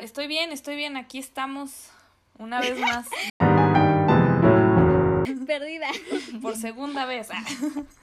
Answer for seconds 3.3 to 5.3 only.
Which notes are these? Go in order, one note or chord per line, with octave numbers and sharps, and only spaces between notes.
G#2 D#3 G3 B3 D4 A#5
G#5
G2 D#3 G3 G5
F2 C3 E3 G#3 B3 A5
A2 F#3 A3 C#4 E4
F#1 E2 C#3 F#3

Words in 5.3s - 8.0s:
Perdida. Por segunda vez.